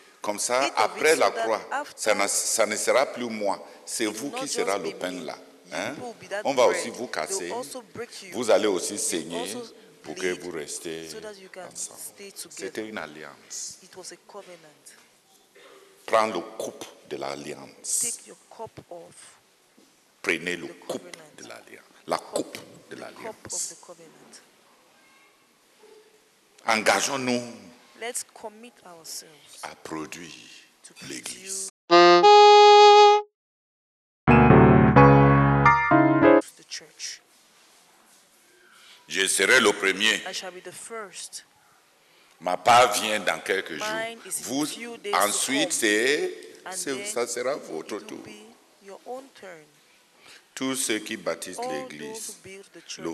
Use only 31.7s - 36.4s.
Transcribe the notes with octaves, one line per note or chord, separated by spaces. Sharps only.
F3
G#4
D2 B2 A#3 G#5 D#7 E7
D2 A2 C3 F#3 A3
C#2 C#3 B4 G#5 C#6 D#7
A#5 D6 D#6 F6 A6 C7
C#3 D#4 E4 F5 C6
D4 E4 G#4 C5 C#5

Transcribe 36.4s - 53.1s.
produce the church. Je serai le premier. I shall be the first. Ma part vient dans quelques jours. Vous, ensuite, ça sera votre tour. Tous ceux qui who l'Église le